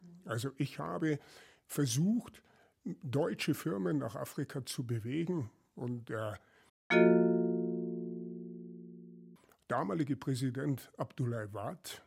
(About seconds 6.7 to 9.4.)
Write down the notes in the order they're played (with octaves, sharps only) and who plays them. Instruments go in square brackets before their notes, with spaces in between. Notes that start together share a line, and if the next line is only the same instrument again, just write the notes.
[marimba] F3 A#3 F4 F#4 A4 D#5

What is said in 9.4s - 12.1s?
damalige Präsident Abdoulaye Wade